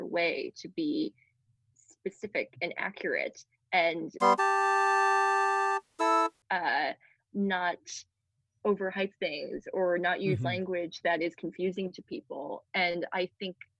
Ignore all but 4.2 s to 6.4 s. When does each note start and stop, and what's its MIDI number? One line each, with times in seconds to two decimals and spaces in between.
4.21 4.33 55
4.21 4.33 59
4.21 4.33 84
4.39 5.77 67
4.39 5.77 81
6.00 6.26 64
6.00 6.26 69
6.00 6.26 88